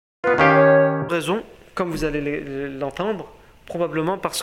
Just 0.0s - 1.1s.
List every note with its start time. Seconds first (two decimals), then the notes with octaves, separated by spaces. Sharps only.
0.24 B3 F4 B4
0.38 D#3 C#4 G4 F5
0.54 C#5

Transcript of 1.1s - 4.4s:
raison, comme vous allez l'entendre, probablement parce